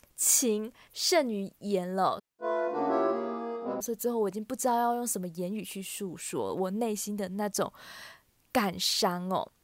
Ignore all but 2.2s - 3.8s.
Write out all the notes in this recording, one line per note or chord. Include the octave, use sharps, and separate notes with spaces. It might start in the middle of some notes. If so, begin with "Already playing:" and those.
A3 F4 B4
C#3 A#3 D4 F#4
E4 F4 G4 C#5 E5
A#3 G#4
B2 G3 G#3 B3 C4